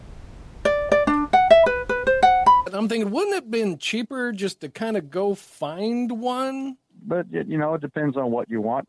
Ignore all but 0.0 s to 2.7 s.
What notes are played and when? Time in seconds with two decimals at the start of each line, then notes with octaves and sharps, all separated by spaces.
0.65 D5
0.92 D5
1.07 D4
1.33 F#5
1.50 E5
1.66 B4
1.89 B4
2.07 C5
2.23 F#5
2.46 B5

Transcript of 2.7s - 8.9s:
and I'm thinking, wouldn't it have been cheaper just to kind of go find one? but it, you know it depends on what you want.